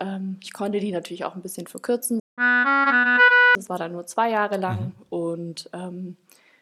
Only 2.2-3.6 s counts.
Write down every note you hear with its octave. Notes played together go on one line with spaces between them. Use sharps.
B3
C#4
C#4
B3
B3
B4
B4